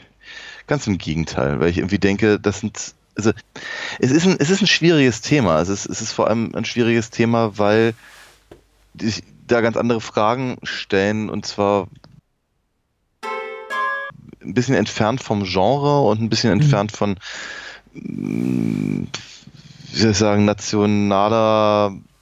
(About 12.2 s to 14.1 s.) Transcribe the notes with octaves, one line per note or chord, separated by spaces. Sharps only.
G4 A4 C5
C#5 C6 D6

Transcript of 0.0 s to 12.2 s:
ganz im Gegenteil, weil ich irgendwie denke, das sind, also, es ist ein, es ist ein schwieriges Thema. Es ist, es ist vor allem ein schwieriges Thema, weil sich da ganz andere Fragen stellen und zwar